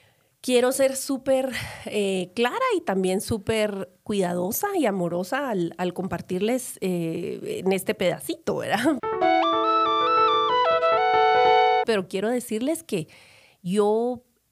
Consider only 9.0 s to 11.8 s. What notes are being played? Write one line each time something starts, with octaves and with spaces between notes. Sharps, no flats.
A4
F#4
E4 F#5
D6
A4
E6
A4 D6
B4
E6
A4
D6
A4
B4 B5
E5
B4
E5
A4
F#5
A4
B4
A4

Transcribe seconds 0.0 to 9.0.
quiero ser súper eh, clara y también súper cuidadosa y amorosa al, compartirles eh, en este pedacito, ¿verdad?